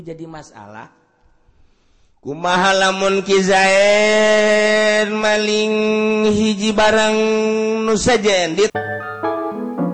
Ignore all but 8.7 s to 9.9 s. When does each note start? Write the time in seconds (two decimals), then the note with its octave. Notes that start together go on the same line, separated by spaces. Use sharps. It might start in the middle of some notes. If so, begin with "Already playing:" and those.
8.75 G#2 A4 D5 F#5 G6 A6
9.00 D#6 F6
9.23 E4 G#4 A4 G#5 D6
9.51 G#3 B3
9.78 F3 B3 C#4 D4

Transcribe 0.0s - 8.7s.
jadi masalah. Kumaha lamun kizain maling hiji barang nusajen di